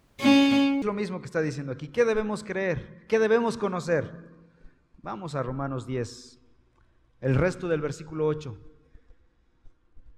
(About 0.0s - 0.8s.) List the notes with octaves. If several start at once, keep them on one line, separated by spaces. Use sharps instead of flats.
C#4